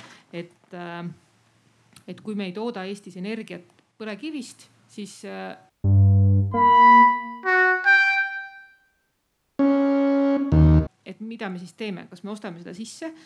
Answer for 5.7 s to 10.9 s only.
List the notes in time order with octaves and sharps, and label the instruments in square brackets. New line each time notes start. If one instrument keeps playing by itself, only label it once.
[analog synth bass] G2
[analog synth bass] A#3 [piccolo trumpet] B5
[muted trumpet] F#4
G5
[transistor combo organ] C#4
D#2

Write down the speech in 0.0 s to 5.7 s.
et, äh, et kui me ei tooda Eestis energiat põlevkivist, siis äh,